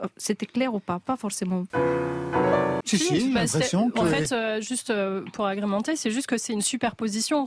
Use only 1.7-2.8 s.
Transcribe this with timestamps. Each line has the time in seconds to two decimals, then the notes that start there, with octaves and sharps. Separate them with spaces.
1.73 E2 C#3 F3 B4
2.33 F2 C3 D#3 F#3 B4
2.43 C#5
2.53 D5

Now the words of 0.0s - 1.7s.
Euh, c'était clair ou pas? Pas forcément.